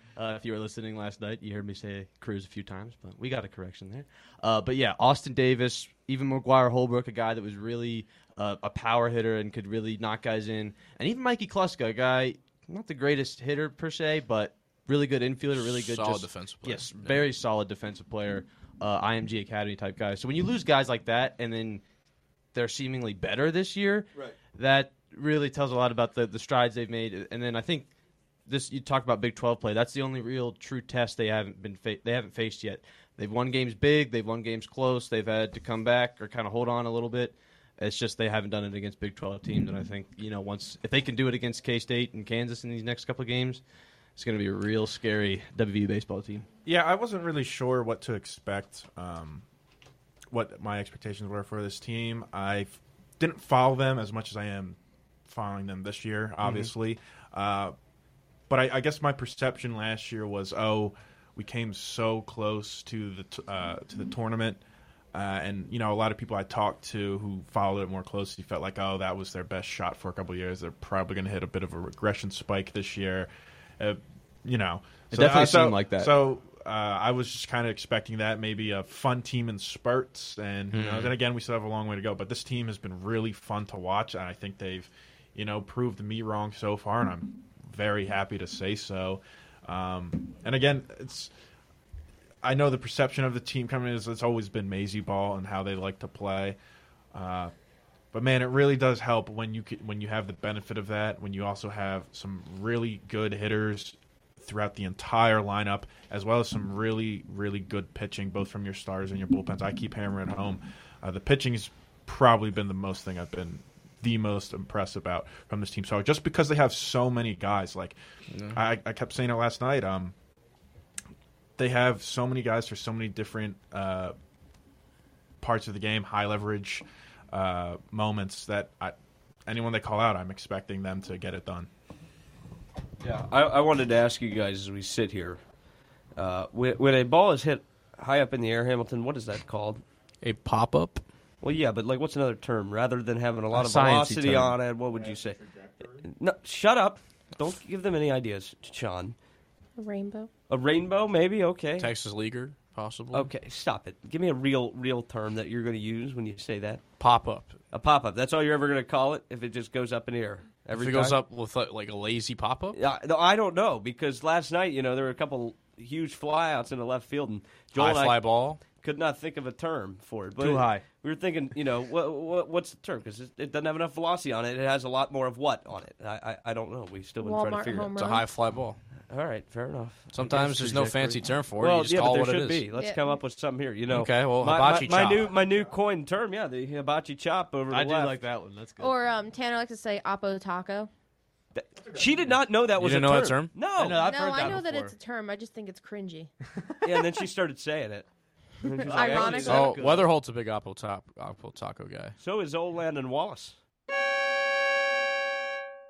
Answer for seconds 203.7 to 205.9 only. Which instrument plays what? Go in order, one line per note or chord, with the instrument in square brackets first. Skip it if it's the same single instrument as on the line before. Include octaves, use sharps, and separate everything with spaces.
[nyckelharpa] C#5 G5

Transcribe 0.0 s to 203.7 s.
Uh, if you were listening last night, you heard me say Cruz a few times, but we got a correction there. Uh, but yeah, Austin Davis, even McGuire Holbrook, a guy that was really uh, a power hitter and could really knock guys in, and even Mikey Kluska, a guy not the greatest hitter per se, but really good infielder, really good Solid just- defensive player. Yes, Yeah. very solid defensive player. uh, IMG Academy type guy. So when you lose guys like that, and then they're seemingly better this year, Right. that really tells a lot about the, the strides they've made. And then I think this you talk about Big 12 play. That's the only real true test they haven't been fa- they haven't faced yet. They've won games big, they've won games close. They've had to come back or kind of hold on a little bit. It's just they haven't done it against Big 12 teams, and I think you know once if they can do it against K State and Kansas in these next couple of games, it's going to be a real scary WVU baseball team. Yeah, I wasn't really sure what to expect. Um, what my expectations were for this team. I f- didn't follow them as much as I am following them this year, obviously. Uh, but I, I guess my perception last year was, oh, we came so close to the t- uh, to the tournament, uh, and you know, a lot of people I talked to who followed it more closely felt like, oh, that was their best shot for a couple of years. They're probably going to hit a bit of a regression spike this year. Uh, you know, It definitely so, seemed like that. So uh, I was just kind of expecting that maybe a fun team in spurts, and you know, Hmm. then again, we still have a long way to go. But this team has been really fun to watch, and I think they've, you know, proved me wrong so far, and I'm very happy to say so. Um, and again, it's I know the perception of the team coming is it's always been Mazey ball and how they like to play. Uh, but man, it really does help when you c- when you have the benefit of that. When you also have some really good hitters throughout the entire lineup, as well as some really really good pitching, both from your stars and your bullpens. I keep hammering home. Uh, the pitching has probably been the most thing I've been the most impressed about from this team. So just because they have so many guys, like I, I kept saying it last night. Um, they have so many guys for so many different uh, parts of the game, high leverage uh, moments that I, anyone they call out, I'm expecting them to get it done. Yeah, I, I wanted to ask you guys as we sit here. Uh, when, when a ball is hit high up in the air, Hamilton, what is that called? A pop up. Well, yeah, but like, what's another term? Rather than having a lot A of velocity term. on it, what would you say? No, shut up! Don't give them any ideas, Sean. A rainbow. A rainbow, maybe. Okay. Texas leaguer, possible. Okay, stop it. Give me a real, real term that you're going to use when you say that. Pop up. A pop up. That's all you're ever going to call it if it just goes up in the air. Every If it goes up with uh, like a lazy pop up. Yeah, no, I don't know because last night, you know, there were a couple huge flyouts in the left field, and Joel High and I fly ball. could not think of a term for it. But Too high. We were thinking, you know, what, what what's the term? Because it, it doesn't have enough velocity on it. It has a lot more of what on it? I I, I don't know. We still been trying to Walmart figure it home It's a high fly ball. Out. All right, fair enough. Sometimes there's no fancy term for it. Well, you just yeah, call but there what should it is. be. Let's Yeah. come up with something here. You know, Okay, well, my, hibachi my, my chop. new my new coined term. Yeah, the hibachi chop over the I do left. like that one. That's good. Or um, Tanner likes to say Oppo Taco. She did not know that was didn't a know term. that term? No. I know, I've no, heard that I know that it's a term. I just think it's cringy. yeah, and then she started saying it. And then she was like, Ironically. Oh, good. Wetherholt's a big apple top apple taco guy. So is old Landon Wallace.